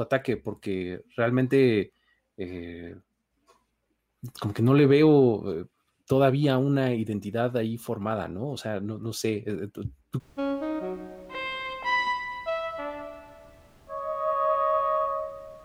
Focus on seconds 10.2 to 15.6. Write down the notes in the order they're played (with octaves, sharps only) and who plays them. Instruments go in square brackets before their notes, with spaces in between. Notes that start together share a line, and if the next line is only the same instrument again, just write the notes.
[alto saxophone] C#4
D#4
F#3
[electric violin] C5
B5
[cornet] E5
D4
[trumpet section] C#5 D#5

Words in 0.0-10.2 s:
ataque, porque realmente como que no le veo todavía una identidad ahí formada, ¿no? O sea, no, sé, ¿tú,